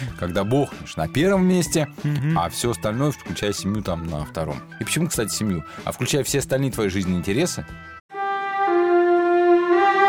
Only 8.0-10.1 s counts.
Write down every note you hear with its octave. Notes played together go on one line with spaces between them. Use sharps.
G4
F4
F4
G4